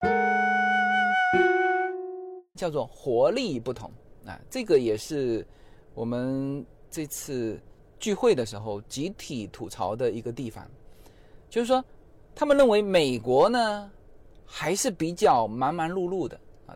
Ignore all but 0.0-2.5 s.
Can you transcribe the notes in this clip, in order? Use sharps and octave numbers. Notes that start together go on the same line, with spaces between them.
G#3 A4 A#4 F#5
F4 F#4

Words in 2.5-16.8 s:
叫做活力不同啊，这个也是我们这次。聚会的时候，集体吐槽的一个地方，就是说，他们认为美国呢还是比较忙忙碌碌的啊。